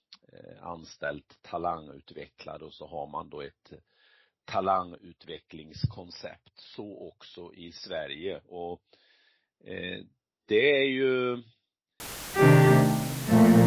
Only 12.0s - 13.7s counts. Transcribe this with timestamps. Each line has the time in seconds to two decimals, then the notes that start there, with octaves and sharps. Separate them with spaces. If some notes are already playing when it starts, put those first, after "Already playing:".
12.38 C3 D#3 A3 D4 G4
13.28 A#2 F3 A3